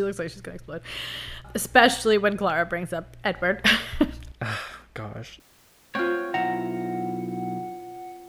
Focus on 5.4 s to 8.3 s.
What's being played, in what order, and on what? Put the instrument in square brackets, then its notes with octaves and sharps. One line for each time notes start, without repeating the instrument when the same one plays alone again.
[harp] C4 F4 [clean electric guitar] C#5 F#5
[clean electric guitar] B1 E4 A#5 [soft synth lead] F#5